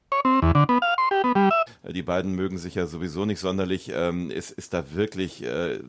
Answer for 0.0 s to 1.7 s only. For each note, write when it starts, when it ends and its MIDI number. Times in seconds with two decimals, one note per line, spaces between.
0.12 0.20 73
0.25 0.40 60
0.42 0.52 40
0.55 0.64 50
0.69 0.78 59
0.82 0.94 77
0.98 1.09 84
1.11 1.22 67
1.24 1.32 59
1.35 1.49 55
1.51 1.62 76